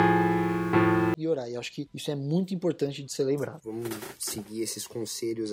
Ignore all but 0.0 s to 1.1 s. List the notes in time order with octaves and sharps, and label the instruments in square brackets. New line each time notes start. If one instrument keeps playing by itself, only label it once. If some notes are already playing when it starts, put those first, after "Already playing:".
Already playing: [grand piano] A2 F3 G#4
A2 F3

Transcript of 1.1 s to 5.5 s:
e orai. Eu acho que isso é muito importante de ser lembrado. Vamos seguir esses conselhos